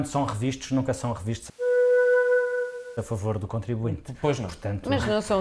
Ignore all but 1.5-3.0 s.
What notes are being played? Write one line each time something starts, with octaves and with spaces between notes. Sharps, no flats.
B4